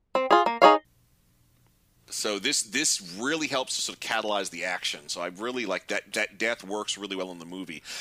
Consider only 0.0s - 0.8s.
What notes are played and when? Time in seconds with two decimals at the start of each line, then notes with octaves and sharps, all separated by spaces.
0.15 C4
0.31 F4 G#4
0.46 A#3
0.62 D#4 G#4 C#5 F5